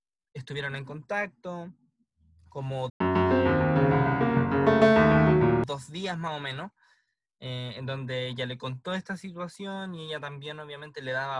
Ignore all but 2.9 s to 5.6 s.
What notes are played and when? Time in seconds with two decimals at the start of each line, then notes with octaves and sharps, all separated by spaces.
3.00 F#2
3.15 F#2
3.31 C4
3.46 D#2
3.60 D#2
3.76 C#3
3.91 C2
4.06 C2
4.21 A#3
4.36 F#1
4.51 C#3
4.67 A3
4.82 A3
4.96 D#2
5.11 D#2
5.27 F#3
5.41 A#2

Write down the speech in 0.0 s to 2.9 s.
Estuvieron en contacto como